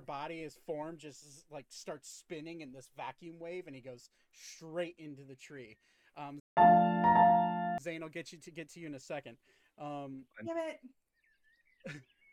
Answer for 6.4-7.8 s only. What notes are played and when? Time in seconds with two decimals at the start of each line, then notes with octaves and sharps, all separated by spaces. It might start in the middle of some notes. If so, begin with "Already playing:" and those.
6.57 F3 A3 D4 F5 A5
7.04 A#5
7.15 F5 A5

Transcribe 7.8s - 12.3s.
Zane, I'll get you to get to you in a second. Um, Damn it.